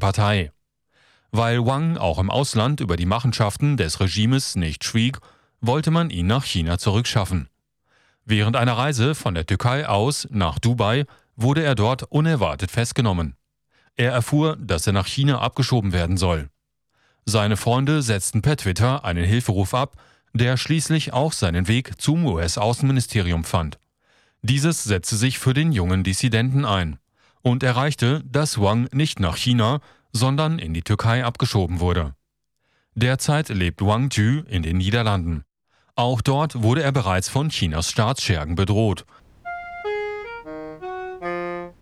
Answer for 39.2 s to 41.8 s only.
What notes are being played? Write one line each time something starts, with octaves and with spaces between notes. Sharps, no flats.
F5
G#4
A#4
D#3
F#4
F3